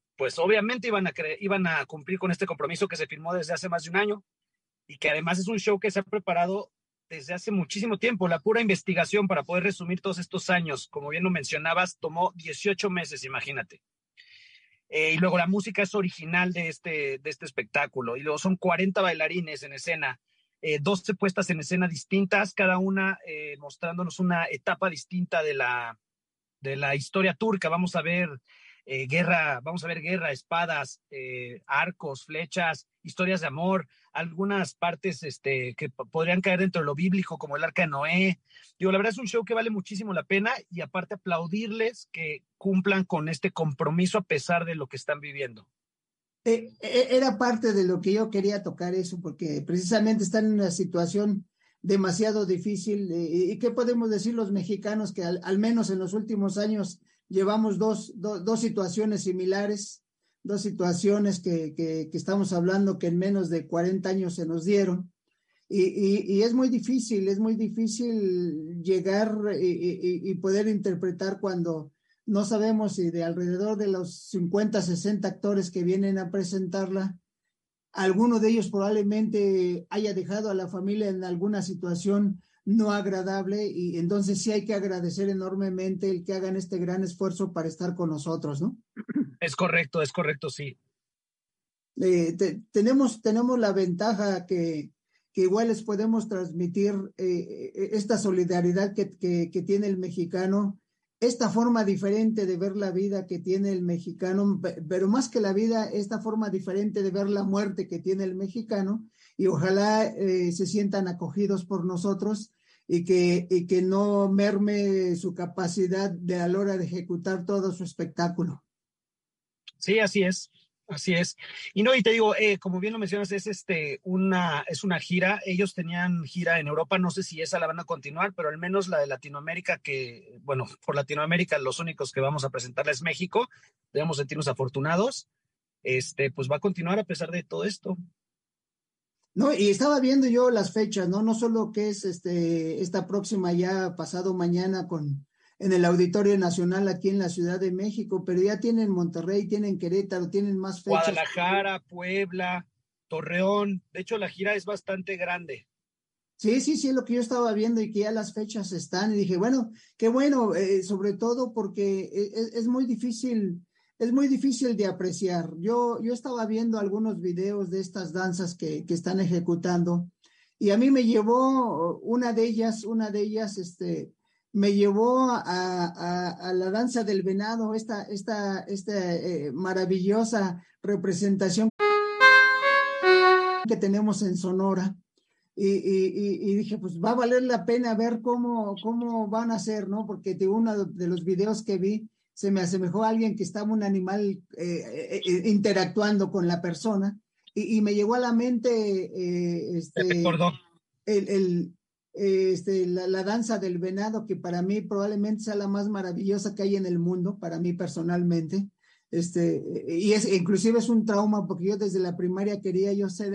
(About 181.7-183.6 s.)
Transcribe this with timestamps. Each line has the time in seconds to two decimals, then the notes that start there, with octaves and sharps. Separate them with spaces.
181.80 G#4
182.21 C5
182.63 C#5
183.04 F#4